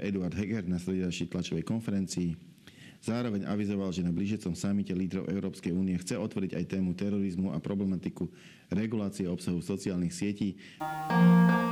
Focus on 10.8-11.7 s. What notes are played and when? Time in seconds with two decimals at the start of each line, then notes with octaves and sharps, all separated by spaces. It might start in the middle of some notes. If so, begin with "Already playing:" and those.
Already playing: D#3
11.10 F3 A#3
11.49 A#3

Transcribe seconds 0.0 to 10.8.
Eduard Heger na stredajšej tlačovej konferencii. Zároveň avizoval, že na blížiacom samite lídrov Európskej únie chce otvoriť aj tému terorizmu a problematiku regulácie obsahu sociálnych sietí,